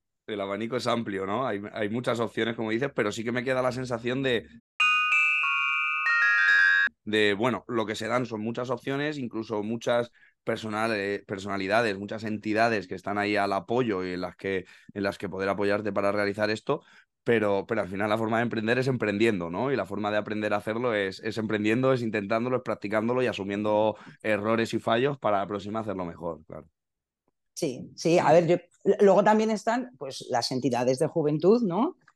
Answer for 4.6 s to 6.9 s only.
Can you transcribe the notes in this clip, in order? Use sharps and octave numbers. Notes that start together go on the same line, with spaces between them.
D#6 F#6 D#7 F7
D7 E7
C#6 F6
C#6 F6 A#6
G#6
G6
G#6
G6
G6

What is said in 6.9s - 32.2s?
de, bueno, lo que se dan son muchas opciones, incluso muchas personalidades, muchas entidades que están ahí al apoyo y en las que, en las que poder apoyarte para realizar esto, pero, pero al final la forma de emprender es emprendiendo, ¿no? Y la forma de aprender a hacerlo es, es emprendiendo, es intentándolo, es practicándolo y asumiendo errores y fallos para la próxima hacerlo mejor, claro. Sí, sí, a ver, luego también están pues las entidades de juventud, ¿no?